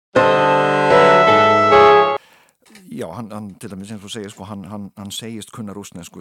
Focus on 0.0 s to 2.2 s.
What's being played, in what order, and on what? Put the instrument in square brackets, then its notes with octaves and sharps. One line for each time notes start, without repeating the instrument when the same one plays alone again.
[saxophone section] D3 G3 [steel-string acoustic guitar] A4 C5 D#5
[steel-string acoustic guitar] F#3 B4 [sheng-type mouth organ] E5
[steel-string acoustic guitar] G#2 [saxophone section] A4
[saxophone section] F3 C#5 [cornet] G#4